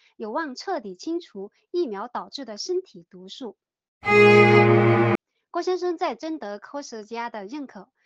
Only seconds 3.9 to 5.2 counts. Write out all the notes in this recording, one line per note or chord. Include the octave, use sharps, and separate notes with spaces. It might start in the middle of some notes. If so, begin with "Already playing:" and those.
A#2 G#3 G#4